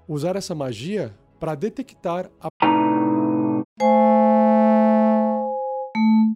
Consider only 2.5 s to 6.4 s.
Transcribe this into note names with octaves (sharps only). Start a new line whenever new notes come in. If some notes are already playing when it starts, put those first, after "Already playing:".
A2 C3 D4 D#4 B4 A#5
A3 C5 G#5
A3